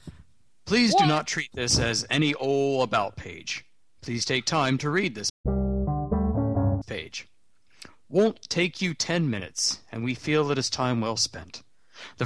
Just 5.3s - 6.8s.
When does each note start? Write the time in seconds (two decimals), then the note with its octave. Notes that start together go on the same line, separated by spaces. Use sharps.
5.45 C2 G3
5.87 D3
6.11 D2 G3 A3
6.34 A2 A3 B3 C#4
6.55 D1 G2 C3 C#4